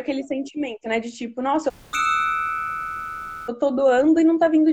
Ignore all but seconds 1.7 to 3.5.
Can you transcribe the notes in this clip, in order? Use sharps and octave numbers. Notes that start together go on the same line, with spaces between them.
D#6 E6 F#6 C#7 D7 E7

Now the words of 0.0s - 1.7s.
aquele sentimento, né? De tipo, nossa,